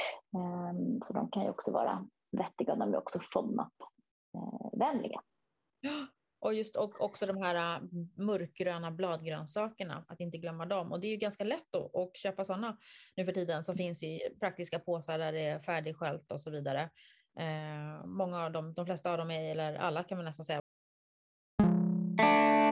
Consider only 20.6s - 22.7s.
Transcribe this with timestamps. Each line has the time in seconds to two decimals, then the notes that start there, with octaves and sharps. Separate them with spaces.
21.59 F3 G#3
22.19 A3 D4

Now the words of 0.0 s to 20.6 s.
Ehm, så de kan ju också vara vettiga. De är också FODMAP-vänliga. Och just och också de här äh, mörkgröna bladgrönsakerna, att inte glömma dem. Och det är ju ganska lätt att, att köpa sådana nu för tiden som finns i praktiska påsar där det är färdigsköljt och så vidare. Eh, många av dem, de flesta av dem, är, eller alla kan man nästan säga,